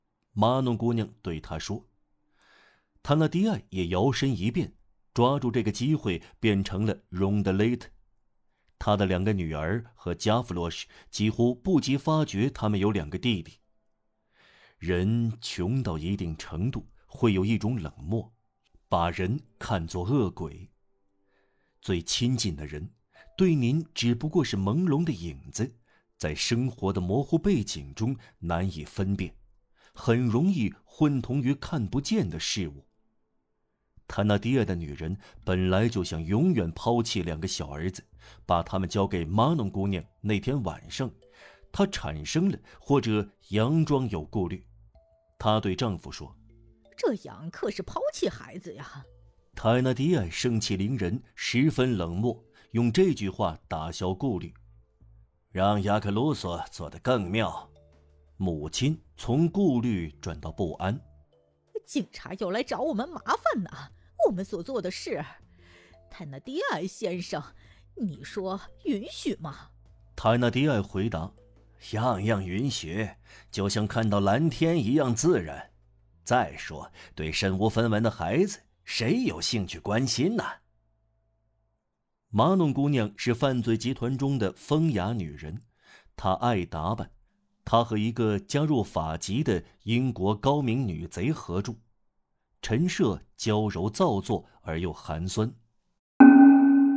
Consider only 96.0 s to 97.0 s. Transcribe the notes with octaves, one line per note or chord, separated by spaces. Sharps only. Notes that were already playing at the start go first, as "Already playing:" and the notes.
C#4